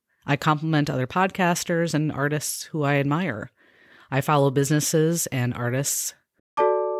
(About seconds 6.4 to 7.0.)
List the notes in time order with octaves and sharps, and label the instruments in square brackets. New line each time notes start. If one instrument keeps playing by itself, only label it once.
[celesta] F#4 A4 D5 A5 D6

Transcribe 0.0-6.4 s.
I compliment other podcasters and artists who I admire. I follow businesses and artists